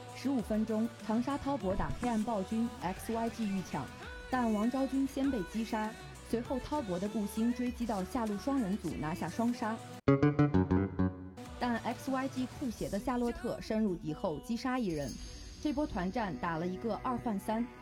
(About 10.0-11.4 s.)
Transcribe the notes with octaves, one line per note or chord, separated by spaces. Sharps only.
C#3
D3
D3
F#2
F#2
G2
F#2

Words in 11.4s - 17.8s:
但 XYG 酷血的夏洛特深入敌后击杀一人。这波团战打了一个二换三，